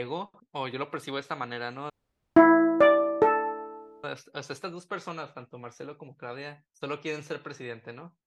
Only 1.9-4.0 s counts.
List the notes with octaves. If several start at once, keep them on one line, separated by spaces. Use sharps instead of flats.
E4
D5
A4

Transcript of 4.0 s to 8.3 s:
O sea, estas dos personas, tanto Marcelo como Claudia, solo quieren ser presidente, ¿no?